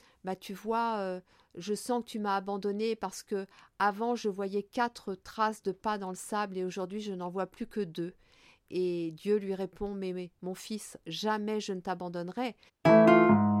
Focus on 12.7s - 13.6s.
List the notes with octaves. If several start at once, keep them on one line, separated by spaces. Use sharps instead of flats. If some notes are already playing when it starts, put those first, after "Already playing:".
E3 A3 E4
F4
G#2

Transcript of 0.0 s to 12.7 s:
bah tu vois, euh, je sens que tu m'as abandonné parce que avant je voyais quatre traces de pas dans le sable et aujourd'hui je n'en vois plus que deux. Et Dieu lui répond mais mon fils, jamais je ne t'abandonnerai.